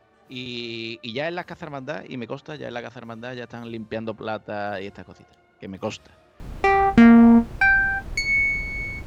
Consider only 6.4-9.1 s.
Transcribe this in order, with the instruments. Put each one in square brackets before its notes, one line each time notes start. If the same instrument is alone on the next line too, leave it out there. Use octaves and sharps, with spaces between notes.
[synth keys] G4
A#3
G5
C#7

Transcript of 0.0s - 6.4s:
y, y ya en la Casa Hermandad, y me consta, ya en la Casa Hermandad ya están limpiando plata y estas cositas, que me consta.